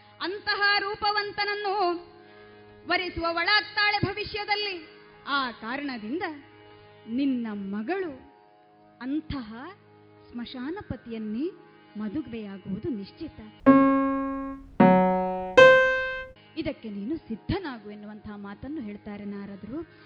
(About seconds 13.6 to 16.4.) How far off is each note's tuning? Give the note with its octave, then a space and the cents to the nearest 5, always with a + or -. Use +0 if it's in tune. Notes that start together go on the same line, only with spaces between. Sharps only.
C#4 -35
F#3 +0
C5 -10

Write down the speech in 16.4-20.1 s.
ಇದಕ್ಕೆ ನೀನು ಸಿದ್ಧನಾಗು ಎನ್ನುವಂತಹ ಮಾತನ್ನು ಹೇಳ್ತಾರೆ ನಾರದರು.